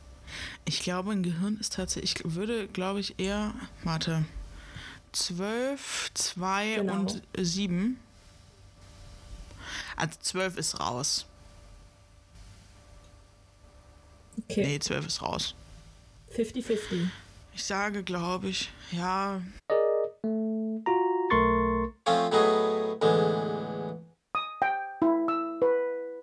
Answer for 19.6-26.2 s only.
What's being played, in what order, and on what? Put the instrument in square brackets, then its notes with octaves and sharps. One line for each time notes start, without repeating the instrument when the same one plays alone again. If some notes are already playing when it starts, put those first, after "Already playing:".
[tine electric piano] G#4 A#4 D5 D#5
A3
F4 F#4 A#5
B1 A3 A#4 C6 C#6 A6
[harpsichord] F3 A3 C4 C#4 F4
A2 F#3 A3 B3 D#4 G#4
A1 E2 D3 G#3
[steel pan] D#6
G5
E4
E6
B4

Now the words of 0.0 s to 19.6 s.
Ich glaube, ein Gehirn ist tatsächlich, ich würde, glaube ich, eher, warte, 12, 2 genau. und 7. Also 12 ist raus. Okay. Nee, 12 ist raus. 50-50. Ich sage, glaube ich, ja,